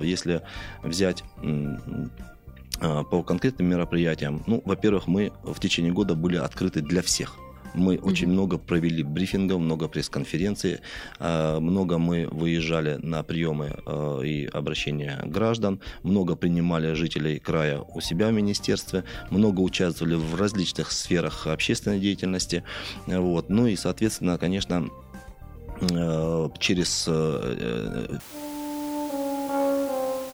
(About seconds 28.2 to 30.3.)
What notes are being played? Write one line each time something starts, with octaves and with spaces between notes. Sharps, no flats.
D4
C#4
C#4
C4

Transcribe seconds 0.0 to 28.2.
Если взять а, по конкретным мероприятиям, ну, во-первых, мы в течение года были открыты для всех Мы mm-hmm. очень много провели брифингов, много пресс-конференций, э, много мы выезжали на приемы э, и обращения граждан, много принимали жителей края у себя в министерстве, много участвовали в различных сферах общественной деятельности. Вот. Ну и, соответственно, конечно, через э,